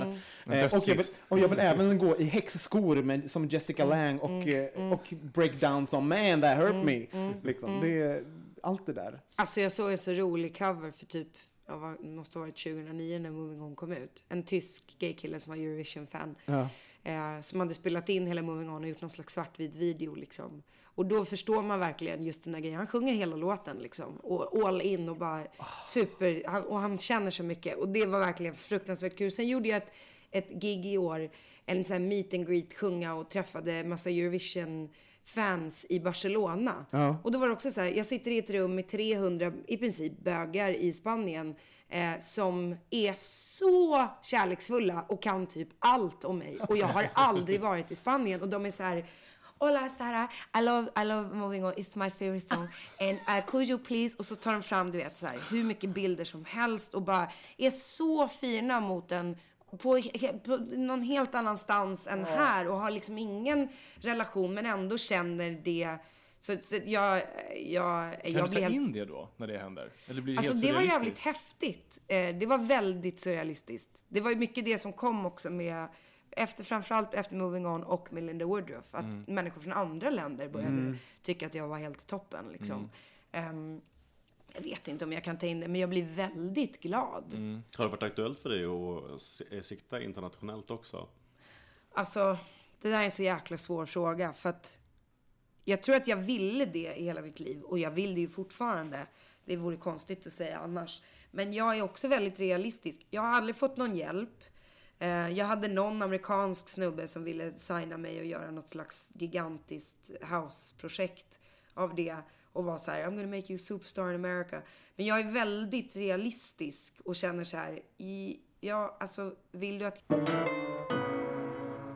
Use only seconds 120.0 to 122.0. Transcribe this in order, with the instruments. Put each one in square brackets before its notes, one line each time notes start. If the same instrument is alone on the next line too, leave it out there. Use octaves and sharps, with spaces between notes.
[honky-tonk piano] D3 D#3 D4
[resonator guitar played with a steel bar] F2 A2 E3
C5
[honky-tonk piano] C2 A2 C#3 [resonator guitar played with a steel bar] B3